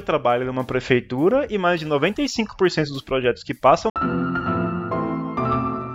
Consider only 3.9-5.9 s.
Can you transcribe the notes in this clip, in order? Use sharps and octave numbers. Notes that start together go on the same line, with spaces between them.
E6
C3 F3 B3 F6
F6
A2 F3 B3 E6
E3 A3 C4 C6
B2 A3 C4 D6
E6
D6